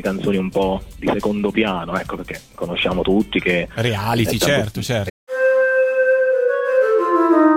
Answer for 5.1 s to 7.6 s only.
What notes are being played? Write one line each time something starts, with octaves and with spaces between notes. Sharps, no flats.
C5
B4
C#5
C5
A4
F4
E4
D#4